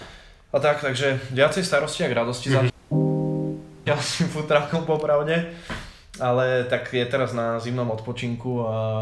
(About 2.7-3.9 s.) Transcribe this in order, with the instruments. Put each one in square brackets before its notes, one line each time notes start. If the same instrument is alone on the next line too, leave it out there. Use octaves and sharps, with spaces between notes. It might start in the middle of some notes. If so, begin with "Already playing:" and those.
[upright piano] D#3 G3 C4 D#4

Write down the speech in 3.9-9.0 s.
zatiaľ s tým futrakom popravde. Ale tak je teraz na zimnom odpočinku a